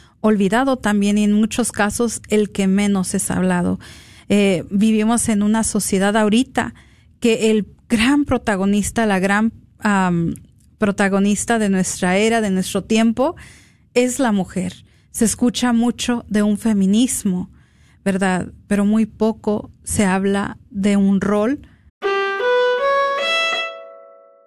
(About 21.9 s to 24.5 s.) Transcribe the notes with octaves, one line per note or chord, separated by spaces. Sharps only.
G4
B4
C#5
E5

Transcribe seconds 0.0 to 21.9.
olvidado también y en muchos casos el que menos es hablado. Eh, vivimos en una sociedad ahorita que el gran protagonista, la gran protagonista de nuestra era, de nuestro tiempo, es la mujer. Se escucha mucho de un feminismo, ¿verdad? Pero muy poco se habla de un rol